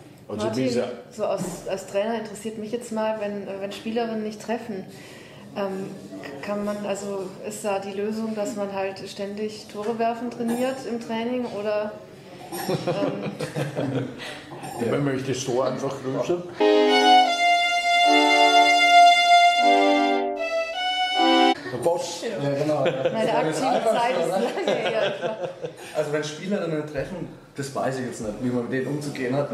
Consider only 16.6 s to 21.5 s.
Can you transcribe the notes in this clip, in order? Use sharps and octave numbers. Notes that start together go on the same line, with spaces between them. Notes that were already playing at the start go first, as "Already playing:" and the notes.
Already playing: C4 D#4 G#4
F#5
F5
D4 F#4 A4
B3 D4 G4
E5
F#5
C4 E4 G4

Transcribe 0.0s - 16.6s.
Martin, so als, als Trainer interessiert mich jetzt mal, wenn, wenn Spielerinnen nicht treffen, ähm, kann man, also ist da die Lösung, dass man halt ständig Tore werfen trainiert im Training oder ähm, wenn man das Tor einfach grüßen,